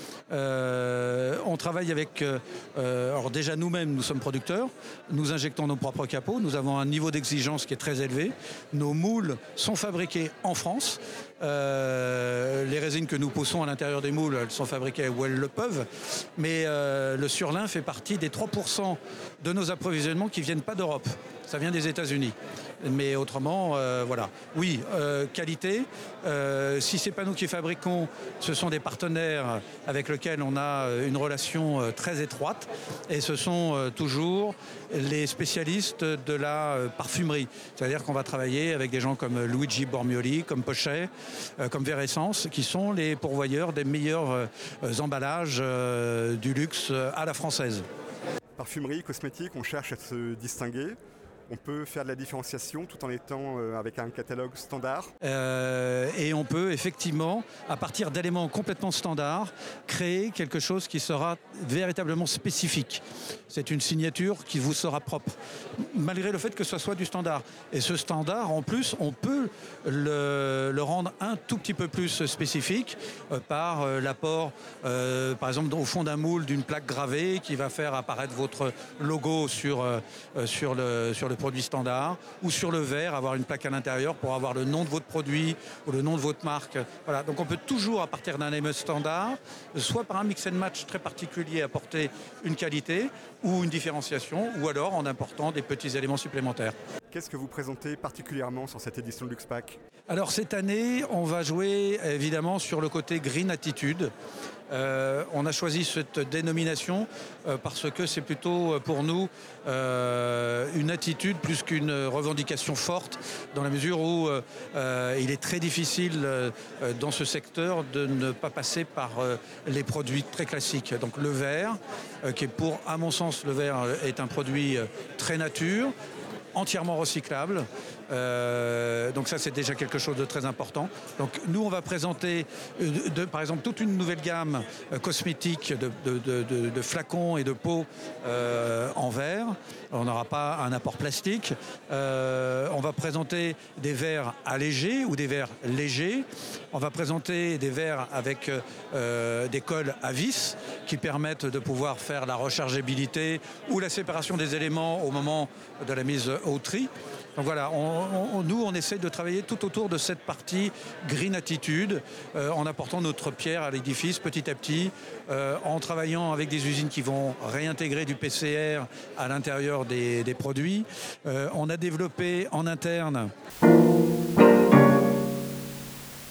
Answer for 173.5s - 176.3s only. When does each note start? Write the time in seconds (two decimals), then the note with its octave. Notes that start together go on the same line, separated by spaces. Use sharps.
173.62 E3 F3 A#3 D4
174.37 F3 G3 A#3 D4 A#4 C5
174.72 C#3 G3 A#3 D4 C#5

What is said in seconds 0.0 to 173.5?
Euh, on travaille avec, euh, euh, alors déjà nous-mêmes, nous sommes producteurs, nous injectons nos propres capots, nous avons un niveau d'exigence qui est très élevé. Nos moules sont fabriqués en France. Les résines que nous poussons à l'intérieur des moules, elles sont fabriquées où elles le peuvent. Mais le surlin fait partie des 3% de nos approvisionnements qui viennent pas d'Europe. Ça vient des États-Unis. Mais autrement, voilà. Oui, qualité. si c'est pas nous qui fabriquons, ce sont des partenaires avec lesquels on a euh, une relation euh, très étroite. Et ce sont euh, toujours les spécialistes de la parfumerie. C'est-à-dire qu'on va travailler avec des gens comme Luigi Bormioli, comme Pochet, comme Veressence, qui sont les pourvoyeurs des meilleurs emballages du luxe à la française. Parfumerie, cosmétique, on cherche à se distinguer. On peut faire de la différenciation tout en étant euh, avec un catalogue standard euh, Et on peut effectivement, à partir d'éléments complètement standards, créer quelque chose qui sera véritablement spécifique. C'est une signature qui vous sera propre, malgré le fait que ce soit du standard. Et ce standard, en plus, on peut le, rendre un tout petit peu plus spécifique euh, par l'apport, par exemple, au fond d'un moule d'une plaque gravée qui va faire apparaître votre logo sur, le produit standard, ou sur le verre, avoir une plaque à l'intérieur pour avoir le nom de votre produit ou le nom de votre marque. Voilà, donc on peut toujours, à partir d'un ME standard, soit par un mix and match très particulier, apporter une qualité ou une différenciation, ou alors en important des petits éléments supplémentaires. Qu'est-ce que vous présentez particulièrement sur cette édition de Luxpack? Alors cette année, on va jouer évidemment sur le côté Green Attitude. Euh, on a choisi cette dénomination euh, parce que c'est plutôt euh, pour nous une attitude plus qu'une revendication forte, dans la mesure où il est très difficile dans ce secteur de ne pas passer par les produits très classiques. Donc le verre, qui est pour, à mon sens, le verre est un produit très nature, entièrement recyclable. Euh, donc ça, c'est déjà quelque chose de très important. Donc nous, on va présenter, euh, par exemple, toute une nouvelle gamme euh, cosmétique de, flacons et de pots en verre. On n'aura pas un apport plastique. on va présenter des verres allégés ou des verres légers. On va présenter des verres avec des cols à vis qui permettent de pouvoir faire la rechargeabilité ou la séparation des éléments au moment de la mise au tri. Donc voilà, nous, on essaie de travailler tout autour de cette partie green attitude, euh, en apportant notre pierre à l'édifice petit à petit, euh, en travaillant avec des usines qui vont réintégrer du PCR à l'intérieur des, produits. Euh, on a développé en interne,